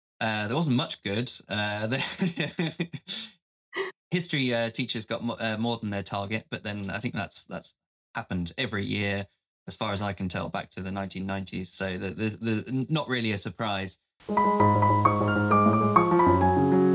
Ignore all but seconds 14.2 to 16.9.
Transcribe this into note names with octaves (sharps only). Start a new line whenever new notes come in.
G#3
B5
G#3
G#2 B5
G#2
B5
G#2
G#2 C#6
G#2
F6
G#2
G#3 D6
A2
D6
G#3
F3 C#6
F3
B5
F#2
F#3 G#5
C#3
F#3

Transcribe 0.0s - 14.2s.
Uh, there wasn't much good. Uh, history uh, teachers got mo- uh, more than their target, but then I think that's that's happened every year, as far as I can tell, back to the 1990s. So there's the, the, not really a surprise.